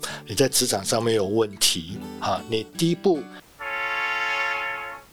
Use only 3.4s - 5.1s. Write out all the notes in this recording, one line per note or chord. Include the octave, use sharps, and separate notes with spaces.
C#4 F4 A4 C#5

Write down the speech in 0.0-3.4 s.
你在职场上面有问题，哈，你第一步